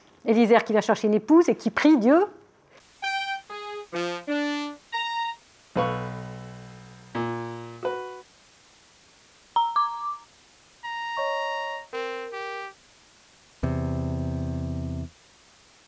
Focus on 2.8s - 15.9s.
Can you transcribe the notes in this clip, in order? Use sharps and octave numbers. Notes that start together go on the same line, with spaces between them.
G5
G#4
F3
D4
A#5
B1 A4 B4 F5 C#6
A#2
F#4 B4
A#5
D6
A#5
C#5 D#5 C#6
C4 A#4
G4
E2 C3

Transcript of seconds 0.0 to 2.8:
Élisère qui va chercher une épouse et qui prie Dieu